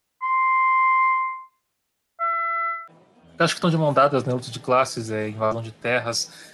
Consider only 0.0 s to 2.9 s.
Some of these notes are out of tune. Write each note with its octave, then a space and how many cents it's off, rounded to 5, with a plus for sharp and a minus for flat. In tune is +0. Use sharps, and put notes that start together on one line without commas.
C6 +0
E5 +30